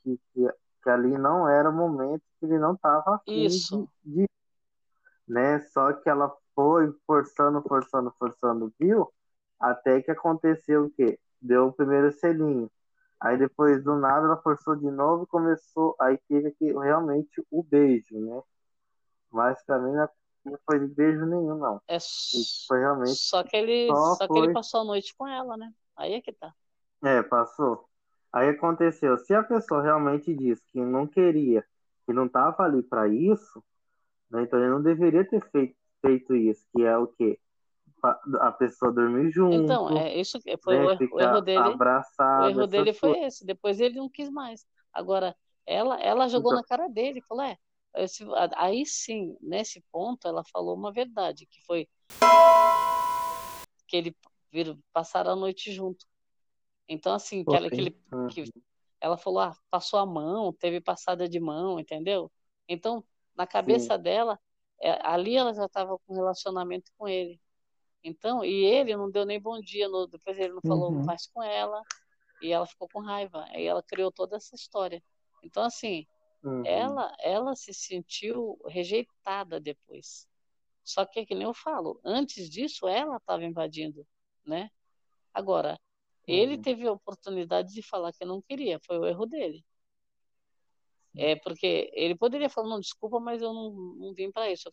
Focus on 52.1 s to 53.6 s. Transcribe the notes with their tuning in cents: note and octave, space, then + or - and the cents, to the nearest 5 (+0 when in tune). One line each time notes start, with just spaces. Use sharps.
B4 +0 E5 +15 C6 +0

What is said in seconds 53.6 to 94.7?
que ele viram, passaram a noite junto. Então, assim, que ela, que, ele, que ela falou, ah, passou a mão, teve passada de mão, entendeu? Então, na cabeça sim. dela, ali ela já estava com relacionamento com ele. Então, e ele não deu nem bom dia, no, depois ele não falou uhum. mais com ela, e ela ficou com raiva. Aí ela criou toda essa história. Então, assim, uhum. ela, ela se sentiu rejeitada depois. Só que, que nem eu falo, antes disso, ela estava invadindo, né? Agora, uhum. ele teve a oportunidade de falar que não queria, foi o erro dele. É porque ele poderia falar, não, desculpa, mas eu não, não vim para isso, eu